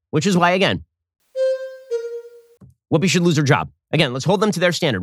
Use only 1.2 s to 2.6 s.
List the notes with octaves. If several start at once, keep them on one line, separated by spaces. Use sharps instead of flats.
C5
A#4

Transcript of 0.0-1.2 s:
which is why, again,